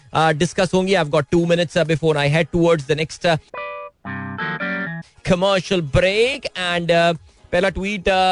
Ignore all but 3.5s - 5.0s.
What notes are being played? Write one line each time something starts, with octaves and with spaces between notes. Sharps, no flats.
B4 D5
G2 C3
D#3 F3 F#3 A#3 A4
F#3 G3 A#3 C#4 D5
E3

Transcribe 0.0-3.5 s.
डिस्कस होंगी। I got two minutes before I head towards the next